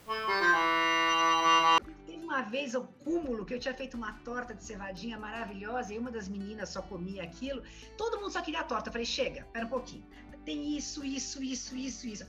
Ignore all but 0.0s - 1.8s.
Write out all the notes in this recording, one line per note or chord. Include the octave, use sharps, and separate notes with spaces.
A3
G3
F3
E3
E3
E3